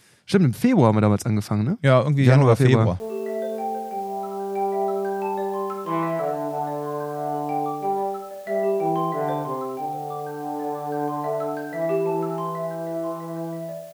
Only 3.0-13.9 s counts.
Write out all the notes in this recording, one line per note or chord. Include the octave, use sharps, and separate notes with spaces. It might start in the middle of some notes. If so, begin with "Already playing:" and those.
Already playing: A3
G4
E5
C5
G5
C5
G3 G5
E5
E6
G6
G5
E5
E6
G6
A5
D5
C6
E6
E3 C6
E5
D3 E6
E5
D3 A5
D5
C6
G6
E5
A4
G5
D6
G3 G5
D5
E6
D5
G3 E5
G4
E3 G5
C6
D3 E5
C5
C3 C6
E6
D3 G5
C5
D6
G6
G5
D5
D6
G6
C6
E5
E6
G6
E3 E5
G4
E3 A5
E6
C6
E5
G6
E5
C6
E5
G6
E5
D5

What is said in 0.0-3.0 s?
Stimmt, im Februar haben wir damals angefangen, ne? Ja, irgendwie Januar, Februar.